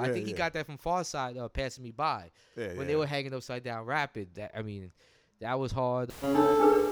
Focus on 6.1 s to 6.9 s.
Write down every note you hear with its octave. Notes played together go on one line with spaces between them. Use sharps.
C#3
D4 A4 C#5
D4 G#4 B4